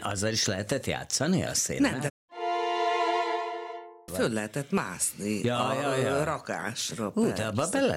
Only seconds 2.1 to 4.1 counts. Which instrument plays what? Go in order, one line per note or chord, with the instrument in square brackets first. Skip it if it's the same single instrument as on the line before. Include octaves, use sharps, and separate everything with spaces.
[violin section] F4 A4 A#4 F5 B5